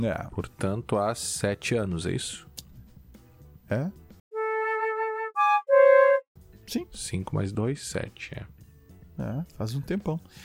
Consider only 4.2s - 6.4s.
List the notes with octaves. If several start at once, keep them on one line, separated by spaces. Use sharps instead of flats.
A4
G#5 D6
C5 C#5